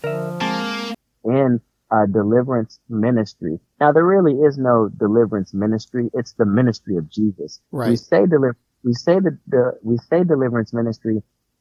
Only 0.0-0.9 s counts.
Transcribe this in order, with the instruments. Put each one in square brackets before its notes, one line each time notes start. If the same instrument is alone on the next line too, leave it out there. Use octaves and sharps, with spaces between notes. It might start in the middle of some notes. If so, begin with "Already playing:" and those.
[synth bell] D3 [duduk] F3 [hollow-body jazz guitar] A#4 E5
[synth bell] G#3 C4 [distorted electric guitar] A#3 [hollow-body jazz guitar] A5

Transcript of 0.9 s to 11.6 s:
in uh, deliverance ministry. Now there really is no deliverance ministry. It's the ministry of Jesus. Right. We say deliver, we say the, the, we say deliverance ministry